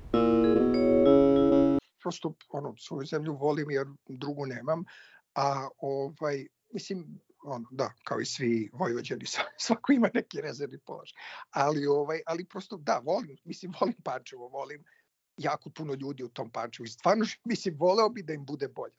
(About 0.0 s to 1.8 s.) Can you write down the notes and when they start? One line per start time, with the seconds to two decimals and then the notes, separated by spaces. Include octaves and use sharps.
0.14 A#2 E4
0.44 G#4
0.55 A#2
0.60 B2
0.74 C#5
1.06 C#3 E4
1.36 E4
1.52 C#3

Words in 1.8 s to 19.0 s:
prosto ono, svoju zemlju volim jer drugu nemam, a ovaj, mislim, ono, da, kao i svi vojvođani, svako ima neki rezervni položaj. Ali, ovaj, ali prosto, da, volim, mislim, volim Pančevo, volim jako puno ljudi u tom Pančevu i stvarno, mislim, voleo bi da im bude bolje,